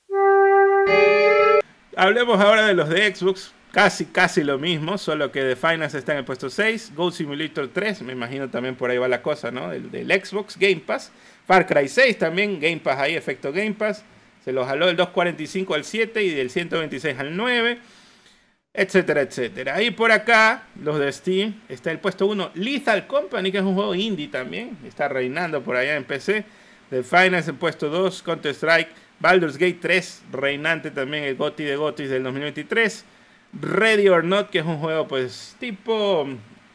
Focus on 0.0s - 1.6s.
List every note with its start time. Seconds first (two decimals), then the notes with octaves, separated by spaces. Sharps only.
0.10 G4
0.87 G#4 D5
1.25 A4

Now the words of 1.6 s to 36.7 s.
Hablemos ahora de los de Xbox. Casi, casi lo mismo, solo que The Finance está en el puesto 6. Gold Simulator 3, me imagino también por ahí va la cosa, ¿no? El del Xbox Game Pass. Far Cry 6 también, Game Pass ahí, efecto Game Pass. Se lo jaló del 245 al 7 y del 126 al 9. Etcétera, etcétera. Ahí por acá, los de Steam, está el puesto 1, Lethal Company, que es un juego indie también. Está reinando por allá en PC. The Finance en puesto 2, Counter Strike, Baldur's Gate 3, reinante también el GOTI de GOTI del 2023. Ready or Not, que es un juego pues tipo